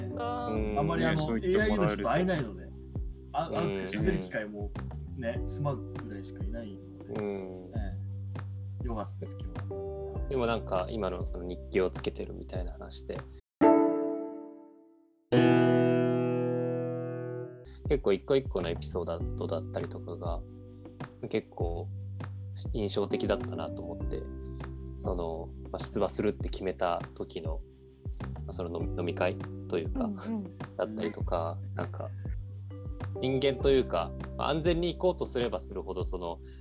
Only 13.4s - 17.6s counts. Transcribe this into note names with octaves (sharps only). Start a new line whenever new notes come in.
D4 E4 A4
B2 E3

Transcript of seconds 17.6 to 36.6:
結構一個一個のエピソードだったりとかが結構印象的だったなと思ってその、まあ、出馬するって決めた時の、まあ、その飲み会というか、うんうん。だったりとかなんか人間というかまあ安全に行こうとすればするほどその